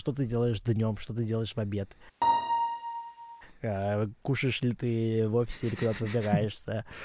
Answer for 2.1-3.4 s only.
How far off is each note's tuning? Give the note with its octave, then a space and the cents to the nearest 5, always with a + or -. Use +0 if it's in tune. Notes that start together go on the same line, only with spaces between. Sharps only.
A#5 +0